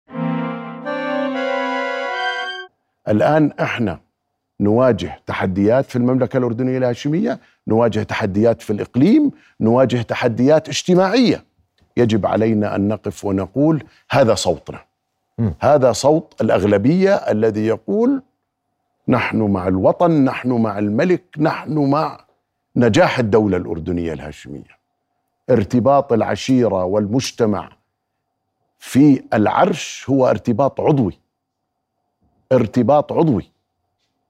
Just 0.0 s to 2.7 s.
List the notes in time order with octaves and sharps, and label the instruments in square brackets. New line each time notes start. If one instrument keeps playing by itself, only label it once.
[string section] E3 A#3 C4
[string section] C4 C#5 [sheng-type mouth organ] D4 D5 G5
[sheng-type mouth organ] B4 F5 B5
[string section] F#4 G6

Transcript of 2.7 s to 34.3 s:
الآن إحنا نواجه تحديات في المملكة الأردنية الهاشمية نواجه تحديات في الإقليم نواجه تحديات اجتماعية. يجب علينا أن نقف ونقول هذا صوتنا. م. هذا صوت الأغلبية الذي يقول نحن مع الوطن نحن مع الملك نحن مع نجاح الدولة الأردنية الهاشمية. ارتباط العشيرة والمجتمع في العرش هو ارتباط عضوي. ارتباط عضوي.